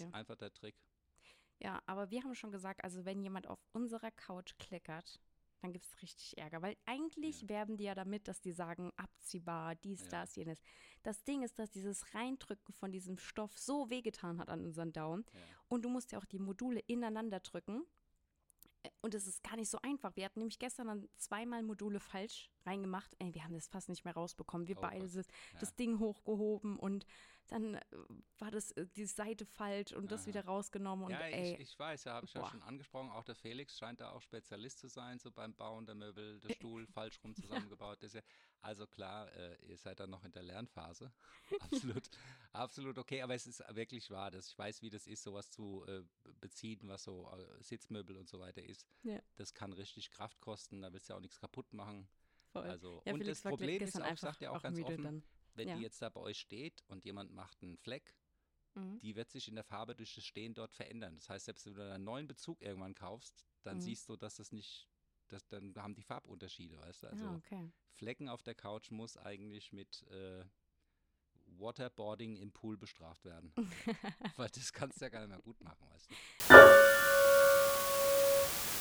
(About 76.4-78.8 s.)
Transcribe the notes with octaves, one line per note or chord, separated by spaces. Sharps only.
C#5 D6 F6 F#6 A6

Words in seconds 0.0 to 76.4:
das ist einfach der Trick. Ja, aber wir haben schon gesagt, also wenn jemand auf unserer Couch klickert, dann gibt es richtig Ärger. Weil eigentlich Ja. werben die ja damit, dass die sagen, abziehbar, dies, Ja. das, jenes. Das Ding ist, dass dieses Reindrücken von diesem Stoff so wehgetan hat an unseren Daumen. Ja. Und du musst ja auch die Module ineinander drücken. Äh, Und es ist gar nicht so einfach. Wir hatten nämlich gestern dann zweimal Module falsch reingemacht. Ey, wir haben das fast nicht mehr rausbekommen. Wir Oh beide das, Ja. das Ding hochgehoben und dann äh, war das äh, die Seite falsch und das Aha. wieder rausgenommen. Und ja, ey, ich, ich weiß, ja, habe ich ja boah. schon angesprochen. Auch der Felix scheint da auch Spezialist zu sein, so beim Bauen der Möbel, der Stuhl falsch rum zusammengebaut ist. Ja, also klar, äh, ihr seid dann noch in der Lernphase. absolut, absolut okay. Aber es ist wirklich wahr, dass ich weiß, wie das ist, sowas zu äh, beziehen, was so äh, Sitzmöbel und so weiter ist. Ja. Das kann richtig Kraft kosten. Da willst du ja auch nichts kaputt machen. Voll. Also, ja, und Felix das Problem ist auch, sagt ihr auch auch ganz offen, dann. wenn Ja. die jetzt da bei euch steht und jemand macht einen Fleck, Mhm. die wird sich in der Farbe durch das Stehen dort verändern. Das heißt, selbst wenn du einen neuen Bezug irgendwann kaufst, dann Mhm. siehst du, dass das nicht, dass, dann haben die Farbunterschiede, weißt du? Also ah, okay. Flecken auf der Couch muss eigentlich mit äh, Waterboarding im Pool bestraft werden. Weil das kannst du ja gar nicht mehr gut machen, weißt du?